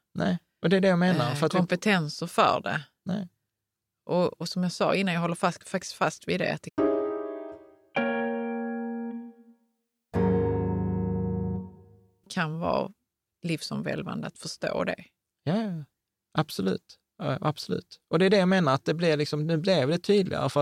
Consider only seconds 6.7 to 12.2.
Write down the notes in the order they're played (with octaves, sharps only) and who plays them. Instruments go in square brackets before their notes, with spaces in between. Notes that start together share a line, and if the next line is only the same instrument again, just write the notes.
[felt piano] D#4 E4 G4 G#4 C#5
[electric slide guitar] A#3 A#4 C#5 G5
[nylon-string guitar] D#2 G#2 F#3 A#3 C#4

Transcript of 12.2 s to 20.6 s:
kan vara livsomvälvande att förstå det. Ja, ja, absolut. Ja, absolut. Och det är det jag menar, att det blev liksom, nu blev det tydligare, för